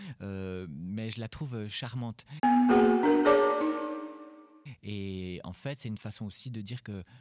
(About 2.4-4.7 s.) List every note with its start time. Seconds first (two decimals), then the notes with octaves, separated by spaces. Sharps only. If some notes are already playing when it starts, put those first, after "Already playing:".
2.43 B3
2.69 A#3 F#4 G#4 B4 F#5
3.03 D4 A#4
3.25 G#4 C#5 D5 A5 D6
3.61 D#4